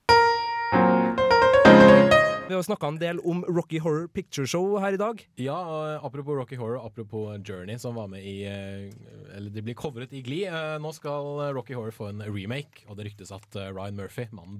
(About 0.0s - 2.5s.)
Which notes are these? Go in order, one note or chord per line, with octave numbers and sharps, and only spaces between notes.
A#4
A#2 F#3 C4
C5
A#4
C5
C#5
C#3 F3 G#3 C4 D#4 C5
C5
C#5
D#5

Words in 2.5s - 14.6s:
Vi har snakka en del om Rocky Horror Picture Show her i dag. Ja, apropos Rocky Horror, apropos Journey, som var med i eh, Eller de blir covret i Glee. eh, Nå skal Rocky Horror få en remake, og det ryktes at Ryan Murphy, mannen